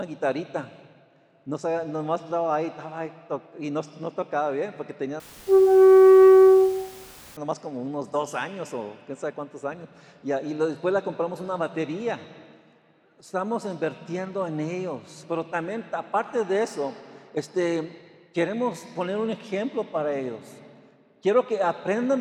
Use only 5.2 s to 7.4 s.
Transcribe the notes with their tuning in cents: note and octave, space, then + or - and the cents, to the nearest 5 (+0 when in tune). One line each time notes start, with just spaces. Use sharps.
F#4 +45